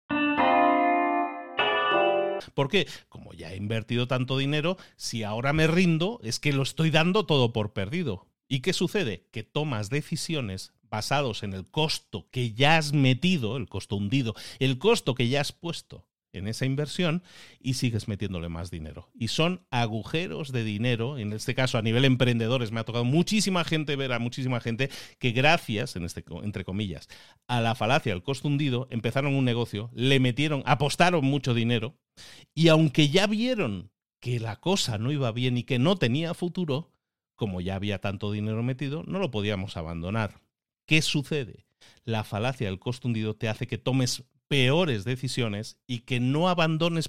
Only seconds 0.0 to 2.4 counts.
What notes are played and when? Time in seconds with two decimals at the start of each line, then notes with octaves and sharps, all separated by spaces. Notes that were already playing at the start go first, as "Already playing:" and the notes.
0.11 D4
0.38 C4 D4 F4 D#5 B5
1.59 G#4 B4 C5 D5 E5 F#5
1.91 G3 F4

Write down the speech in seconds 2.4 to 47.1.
Porque, como ya he invertido tanto dinero, si ahora me rindo, es que lo estoy dando todo por perdido. ¿Y qué sucede? Que tomas decisiones basados en el costo que ya has metido, el costo hundido, el costo que ya has puesto en esa inversión y sigues metiéndole más dinero. Y son agujeros de dinero, en este caso a nivel emprendedores, me ha tocado muchísima gente ver a muchísima gente que gracias, en este, entre comillas, a la falacia del costo hundido, empezaron un negocio, le metieron, apostaron mucho dinero y aunque ya vieron que la cosa no iba bien y que no tenía futuro, como ya había tanto dinero metido, no lo podíamos abandonar. ¿Qué sucede? la falacia del costo hundido te hace que tomes peores decisiones y que no abandones